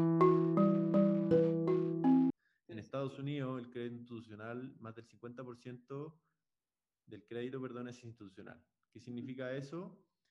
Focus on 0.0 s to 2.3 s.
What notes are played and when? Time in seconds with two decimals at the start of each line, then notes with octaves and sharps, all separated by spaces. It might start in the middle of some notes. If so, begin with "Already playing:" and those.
Already playing: E3
0.21 F#4
0.57 G3
0.94 G3
1.31 E3 B4
1.68 F#4
2.04 C4